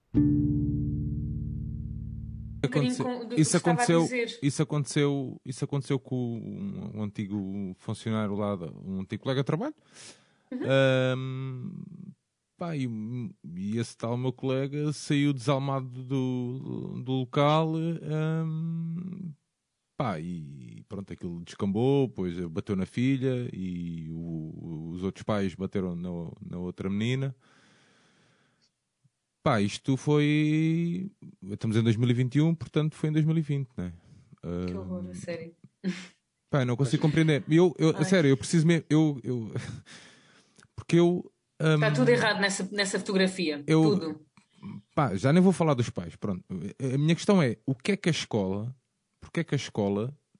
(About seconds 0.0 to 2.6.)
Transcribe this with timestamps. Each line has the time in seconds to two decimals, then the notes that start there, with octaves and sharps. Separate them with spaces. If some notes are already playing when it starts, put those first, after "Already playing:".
0.14 A1 D2 C3 D4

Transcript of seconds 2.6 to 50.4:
bocadinho com, do, isso aconteceu, isso aconteceu, isso aconteceu com um, um antigo funcionário lá, um antigo colega de trabalho. Uhum. Um, pá, e, e, esse tal meu colega saiu desalmado do, do local um, Pá, e pronto, aquilo descambou, depois bateu na filha e o, os outros pais bateram na, na outra menina. Pá, isto foi. Estamos em 2021, portanto foi em 2020, não é? Que horror, a sério. Pá, não consigo compreender. Eu, eu, sério, eu preciso mesmo. Eu, eu, porque eu. Um, Está tudo errado nessa, nessa fotografia. Eu, tudo. Pá, já nem vou falar dos pais. Pronto. A minha questão é: o que é que a escola porque é que a escola